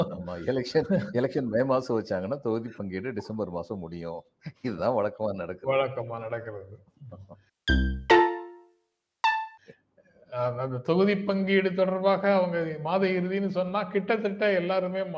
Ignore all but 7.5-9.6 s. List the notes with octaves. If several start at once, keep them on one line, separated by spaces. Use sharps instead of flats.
C2 G6
F4 A4 A5 A#5
A5